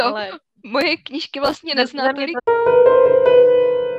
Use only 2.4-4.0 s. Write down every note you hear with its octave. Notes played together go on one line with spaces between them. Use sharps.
A#4
B4
C5
C5
B4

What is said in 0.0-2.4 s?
ale... moje knížky vlastně nezná tolik